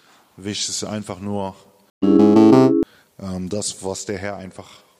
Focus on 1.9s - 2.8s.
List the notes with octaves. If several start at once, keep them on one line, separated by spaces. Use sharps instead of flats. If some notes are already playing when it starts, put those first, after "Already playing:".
G2 C#4 E4 G#4
G#2
A2
C3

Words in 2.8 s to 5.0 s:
ähm, das, was der Herr einfach